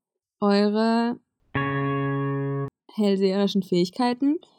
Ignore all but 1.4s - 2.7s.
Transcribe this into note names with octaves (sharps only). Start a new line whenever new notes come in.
C#3 C#5